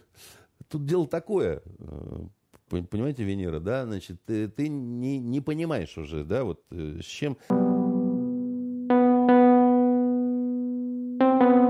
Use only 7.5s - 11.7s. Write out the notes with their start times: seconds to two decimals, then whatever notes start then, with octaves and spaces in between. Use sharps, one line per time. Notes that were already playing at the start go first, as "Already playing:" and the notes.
Already playing: C3 F#3 G3 B3
8.90 B3
9.28 B3
11.21 C4
11.41 B3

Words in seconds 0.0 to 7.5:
тут дело такое. Понимаете, Венера, да, значит, ты, ты не, не понимаешь уже, да, вот э, с чем...